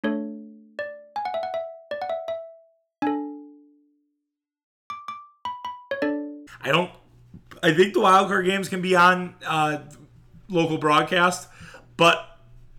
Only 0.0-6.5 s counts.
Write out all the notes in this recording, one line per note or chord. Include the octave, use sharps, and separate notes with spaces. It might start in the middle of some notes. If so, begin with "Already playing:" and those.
A3 D4 A4 C#5
D5
G#5
F#5
E5
F#5
E5
D5
F#5
E5
E5
D4 A4 G#5
D6
D6
B5
B5
C#5
D4 A4 D5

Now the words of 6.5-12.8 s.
I don't I think the wild card games can be on uh, local broadcast, but